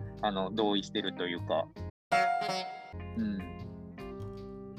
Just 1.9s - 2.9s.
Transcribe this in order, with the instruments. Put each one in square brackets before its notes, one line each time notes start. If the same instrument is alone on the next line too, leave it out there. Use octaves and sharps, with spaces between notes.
[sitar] F#3 [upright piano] F5
[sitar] G#3
F#3